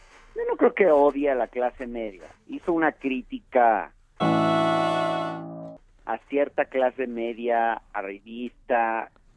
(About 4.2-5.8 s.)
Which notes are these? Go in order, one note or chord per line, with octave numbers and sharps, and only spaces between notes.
A1 E3 D4 F#4 E5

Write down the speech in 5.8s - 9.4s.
a cierta clase media, arribista,